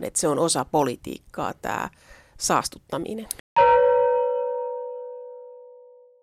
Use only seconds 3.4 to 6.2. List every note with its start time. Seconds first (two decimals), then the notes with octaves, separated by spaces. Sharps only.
3.56 B4 C#5 A#5